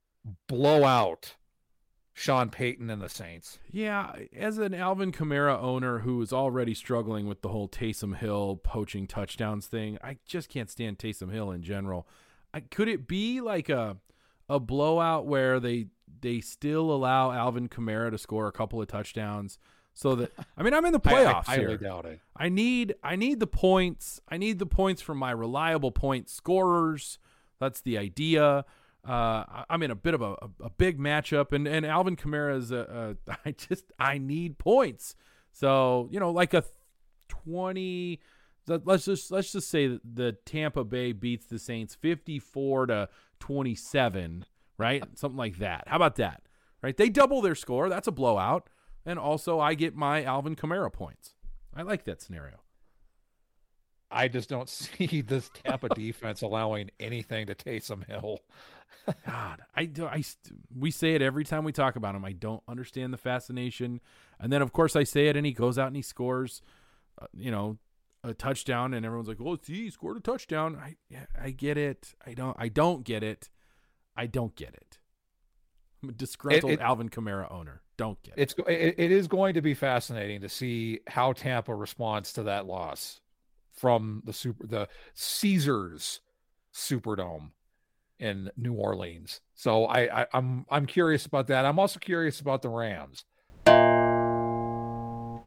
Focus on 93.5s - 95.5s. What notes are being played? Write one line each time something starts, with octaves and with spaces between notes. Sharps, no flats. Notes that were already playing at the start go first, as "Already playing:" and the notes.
A#2 D#5 E5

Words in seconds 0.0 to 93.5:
blow out Sean Payton and the Saints. Yeah, as an Alvin Kamara owner who is already struggling with the whole Taysom Hill poaching touchdowns thing, I just can't stand Taysom Hill in general. I, could it be like a a blowout where they they still allow Alvin Kamara to score a couple of touchdowns so that I mean I'm in the I- I playoffs highly here. doubt it. I need I need the points. I need the points from my reliable point scorers. That's the idea. Uh, I'm in a bit of a, a, big matchup, and and Alvin Kamara is a, a I just I need points. So you know, like a twenty. let- Let's just let's just say that the Tampa Bay beats the Saints 54 to 27, right? Something like that. How about that? Right? They double their score. That's a blowout. And also, I get my Alvin Kamara points. I like that scenario. I just don't see this Tampa defense allowing anything to Taysom Hill. God, I do. I we say it every time we talk about him. I don't understand the fascination, and then of course I say it, and he goes out and he scores, uh, you know, a touchdown, and everyone's like, "Oh, see, he scored a touchdown." I yeah, I get it. I don't. I don't get it. I don't get it. I'm a disgruntled it- Alvin Kamara owner. Don't get it. It's it, it is going to be fascinating to see how Tampa responds to that loss from the super the Caesars Superdome in New Orleans. So I, I I'm I'm curious about that. I'm also curious about the Rams